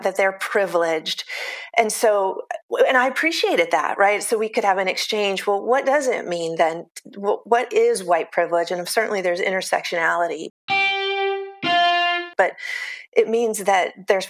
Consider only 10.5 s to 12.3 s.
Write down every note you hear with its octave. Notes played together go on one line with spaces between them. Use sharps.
G4
F4 F5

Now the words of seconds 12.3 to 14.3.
but it means that there's